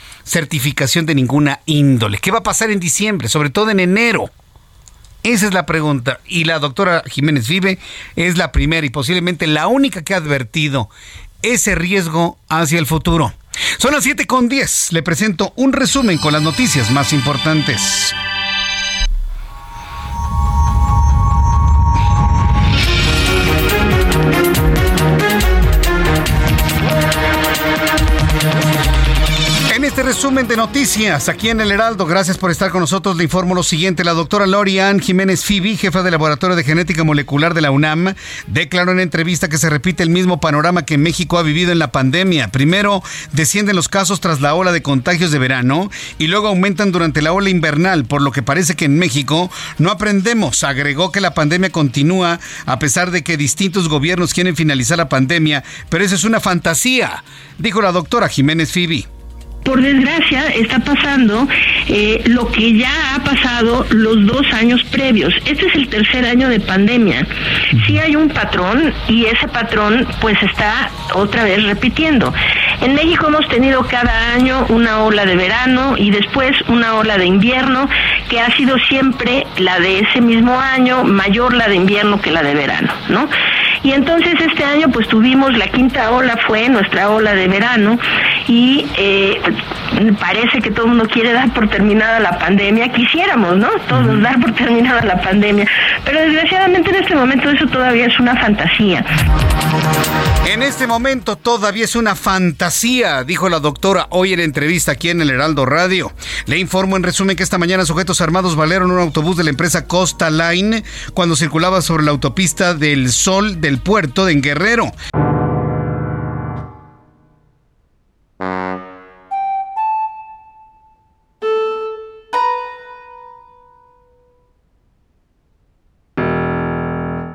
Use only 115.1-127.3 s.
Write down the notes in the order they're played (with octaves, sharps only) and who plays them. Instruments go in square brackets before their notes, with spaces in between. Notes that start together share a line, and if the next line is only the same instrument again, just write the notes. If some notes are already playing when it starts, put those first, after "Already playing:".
[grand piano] D#2 G#2 B2 D3
[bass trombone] F#2
[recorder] G5
A5
[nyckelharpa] A4
[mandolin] B4 A#5
[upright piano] E1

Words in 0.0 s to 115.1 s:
certificación de ninguna índole. ¿Qué va a pasar en diciembre? Sobre todo en enero. Esa es la pregunta. Y la doctora Jiménez Vive es la primera y posiblemente la única que ha advertido ese riesgo hacia el futuro. Son las 7 con 10. Le presento un resumen con las noticias más importantes. Resumen de noticias aquí en el Heraldo, gracias por estar con nosotros. Le informo lo siguiente. La doctora Lorian Jiménez Fibi, jefa del Laboratorio de Genética Molecular de la UNAM, declaró en entrevista que se repite el mismo panorama que México ha vivido en la pandemia. Primero, descienden los casos tras la ola de contagios de verano y luego aumentan durante la ola invernal, por lo que parece que en México no aprendemos. Agregó que la pandemia continúa a pesar de que distintos gobiernos quieren finalizar la pandemia, pero eso es una fantasía, dijo la doctora Jiménez Fibi por desgracia está pasando eh, lo que ya ha pasado los dos años previos. Este es el tercer año de pandemia. Sí hay un patrón y ese patrón pues está otra vez repitiendo. En México hemos tenido cada año una ola de verano y después una ola de invierno que ha sido siempre la de ese mismo año, mayor la de invierno que la de verano, ¿no? Y entonces este año pues tuvimos la quinta ola fue nuestra ola de verano y eh, parece que todo el mundo quiere dar por terminada la pandemia, quisiéramos, ¿no? Todos dar por terminada la pandemia, pero desgraciadamente en este momento eso todavía es una fantasía. En este momento todavía es una fantasía, dijo la doctora hoy en entrevista aquí en el Heraldo Radio. Le informo en resumen que esta mañana sujetos armados valeron un autobús de la empresa Costa Line cuando circulaba sobre la autopista del Sol del puerto de Guerrero.